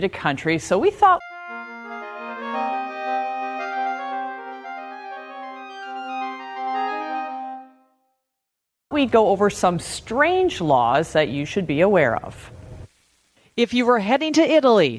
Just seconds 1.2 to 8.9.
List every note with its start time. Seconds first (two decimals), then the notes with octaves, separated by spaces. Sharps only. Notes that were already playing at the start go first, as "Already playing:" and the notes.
Already playing: F5
1.31 F4
1.49 A#3
1.66 A#3
1.84 G#4
1.90 F5
2.01 F4 D#5
2.15 A#3 D#5
2.28 C5
2.36 A#3 C#5
2.53 C4 D#5
2.71 G4
2.89 G4
3.06 C4
3.23 C4
3.42 G4
3.59 G4 F5
3.72 C4 G5
3.85 F5
3.94 C4 C#5
4.11 G4 C5
4.24 G4 C5
4.38 A#4
4.46 C4 G5
4.63 C4 F5
4.77 G4 D#5
4.90 G#5
4.99 G4
5.04 G5
5.11 C#5
5.16 C4 D#5
5.29 C4 C#5
5.42 C6
5.51 G4 D#6
5.69 G4 G6
5.82 F6
5.86 C4
5.95 F6
6.03 C4 D#6
6.21 G4 C6
6.39 G4 A#5
6.56 C4 C6
6.66 C6
6.74 G#4 A#5
6.87 D#4 G#5
7.00 G5
7.08 C4 D#5
7.27 C4